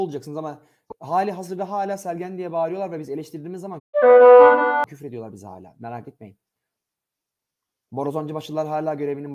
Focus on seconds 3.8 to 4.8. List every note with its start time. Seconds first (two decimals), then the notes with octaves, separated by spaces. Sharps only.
3.94 D5
4.02 B3 B4
4.20 B3
4.39 D4
4.56 D4